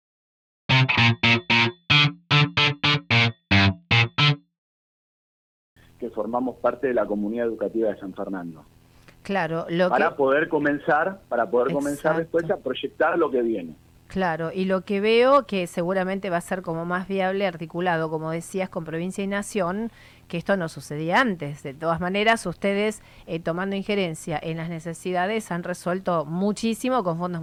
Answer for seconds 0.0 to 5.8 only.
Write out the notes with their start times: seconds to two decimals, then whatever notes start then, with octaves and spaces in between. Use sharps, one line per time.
0.70 C3
0.98 A#2
1.24 A#2
1.51 A#2
1.91 D3
2.31 D3
2.58 D3
2.85 D3
3.12 A#2
3.52 G2
3.92 A#2
4.20 D3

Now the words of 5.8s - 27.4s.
que formamos parte de la comunidad educativa de San Fernando. Claro, lo para poder comenzar, para poder comenzar después a proyectar lo que viene. Claro, y lo que veo que seguramente va a ser como más viable, articulado, como decías, con provincia y nación, que esto no sucedía antes. De todas maneras, ustedes, eh, tomando injerencia en las necesidades, han resuelto muchísimo con fondos